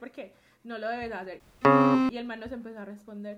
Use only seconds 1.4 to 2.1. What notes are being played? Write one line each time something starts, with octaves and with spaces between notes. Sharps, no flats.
C#3 C4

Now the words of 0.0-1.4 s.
porque no lo debes hacer.